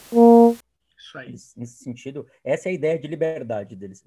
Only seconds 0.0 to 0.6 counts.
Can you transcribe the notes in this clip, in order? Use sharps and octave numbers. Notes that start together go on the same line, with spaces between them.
A#3